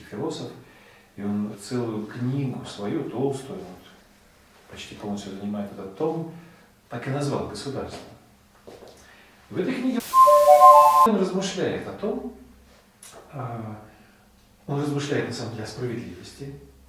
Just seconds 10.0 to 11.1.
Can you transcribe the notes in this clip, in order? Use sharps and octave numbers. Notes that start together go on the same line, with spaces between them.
C6
D5
F#5
C6
A5
C6